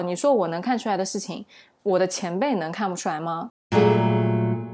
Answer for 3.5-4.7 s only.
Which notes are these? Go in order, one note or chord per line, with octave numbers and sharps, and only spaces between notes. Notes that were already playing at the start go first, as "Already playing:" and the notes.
A#2 F#3 G3 A3 G#4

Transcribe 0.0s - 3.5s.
你说我能看出来的事情，我的前辈能看不出来吗？